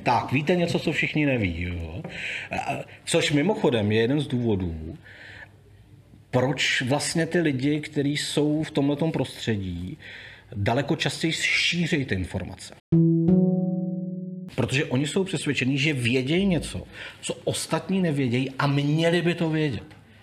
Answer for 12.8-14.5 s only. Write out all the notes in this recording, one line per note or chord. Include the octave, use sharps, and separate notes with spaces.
E3
F#3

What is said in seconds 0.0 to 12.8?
Tak, víte něco, co všichni neví. Jo. Což mimochodem je jeden z důvodů, proč vlastně ty lidi, kteří jsou v tomto prostředí, daleko častěji šíří ty informace.